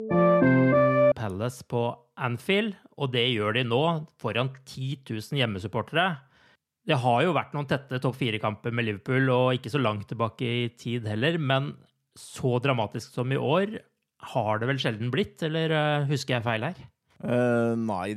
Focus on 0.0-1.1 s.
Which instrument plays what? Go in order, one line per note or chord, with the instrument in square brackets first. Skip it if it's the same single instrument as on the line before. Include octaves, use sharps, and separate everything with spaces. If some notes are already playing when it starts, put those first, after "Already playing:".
Already playing: [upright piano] A3
[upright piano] F3 [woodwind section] D5
[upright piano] C3 [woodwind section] C5
[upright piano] C3 [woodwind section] D5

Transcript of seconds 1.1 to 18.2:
Palace på Anfield. Og det gjør de nå foran 10 000 hjemmesupportere. Det har jo vært noen tette topp fire-kamper med Liverpool, og ikke så langt tilbake i tid heller. Men så dramatisk som i år har det vel sjelden blitt, eller uh, husker jeg feil her? Uh, nei,